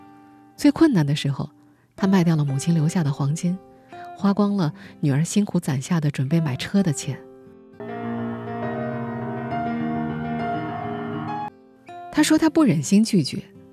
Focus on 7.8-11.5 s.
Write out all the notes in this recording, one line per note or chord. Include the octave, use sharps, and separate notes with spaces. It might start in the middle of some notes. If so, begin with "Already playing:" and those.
Already playing: A#1
A#3
A#2
A#1
A#1
A#3
C2 D#5
A#3
A#2
C2
C2
A#3
D#2 F5
A#3
D#3
D#2
D#2
A#3
A#1 F5
D#3
G#2
A#1
A#1
D#3
G#5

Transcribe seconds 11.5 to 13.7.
他说他不忍心拒绝，